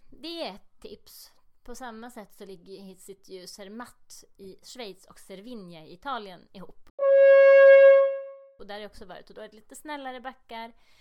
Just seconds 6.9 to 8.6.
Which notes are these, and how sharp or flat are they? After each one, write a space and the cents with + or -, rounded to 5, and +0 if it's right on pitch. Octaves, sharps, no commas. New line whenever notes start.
C#5 -20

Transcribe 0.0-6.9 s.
Det är ett tips. På samma sätt så ligger, sitter ju Zermatt i Schweiz och Cervinia i Italien ihop.